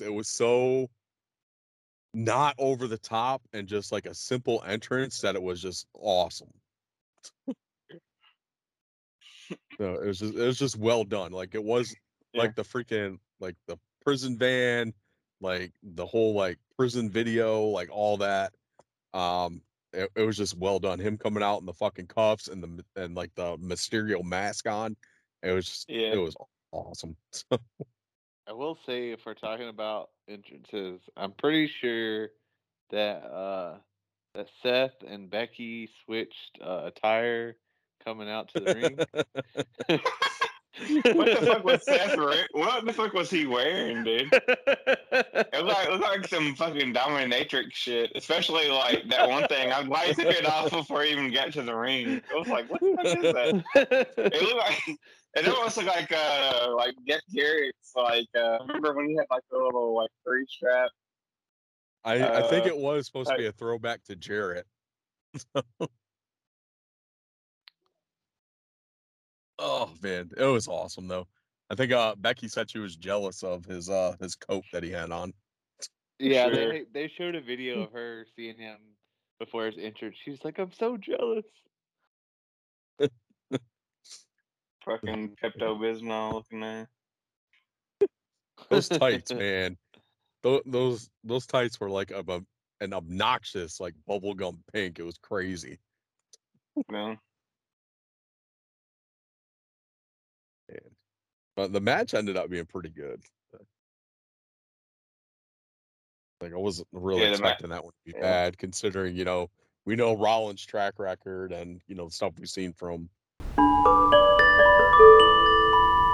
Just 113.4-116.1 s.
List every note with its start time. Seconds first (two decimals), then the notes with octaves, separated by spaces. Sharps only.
113.58 D4 B5
113.85 B4 D6
114.12 D5 F#7
114.39 B4 A6
114.59 D5
114.66 B5
114.79 B4
114.93 D6
114.99 A4
115.20 E4 F#7
115.46 A6
115.73 B5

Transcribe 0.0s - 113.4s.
It was so not over the top and just like a simple entrance that it was just awesome. no, it was just it was just well done. Like it was Yeah. like the freaking like the prison van, like the whole like prison video, like all that. Um it, it was just well done. Him coming out in the fucking cuffs and the and like the Mysterio mask on. It was just Yeah. it was awesome. I will say, if we're talking about entrances, I'm pretty sure that uh, that Seth and Becky switched uh, attire coming out to the ring. what the fuck was Seth? Wearing? What the fuck was he wearing, dude? It looked like, it looked like some fucking dominatrix shit. Especially like that one thing. I'm glad he took it off before he even got to the ring. I was like, what the fuck is that? It looked like it almost looked like uh like Jeff Jarrett's like uh remember when he had like a little like three strap? I, I think Uh, it was supposed to be a throwback to Jarrett. oh man, it was awesome though. I think uh Becky said she was jealous of his uh his coat that he had on. yeah, Sure. they they showed a video of her seeing him before his entrance. She's like, "I'm so jealous." Fucking Pepto Bismol looking there. Those tights, man. Those those those tights were like of a, an obnoxious like bubblegum pink. It was crazy. No. Man. But the match ended up being pretty good. Like I wasn't really Yeah, expecting that one to be yeah. bad, considering you know we know Rollins' track record and you know the stuff we've seen from